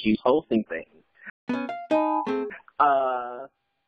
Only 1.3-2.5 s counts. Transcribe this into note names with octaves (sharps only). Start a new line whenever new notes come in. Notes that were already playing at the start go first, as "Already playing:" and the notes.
B3 C#4
F5
D#4 G#5 A5 B5
A3 C4 G#4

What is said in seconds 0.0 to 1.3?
She's hosting things.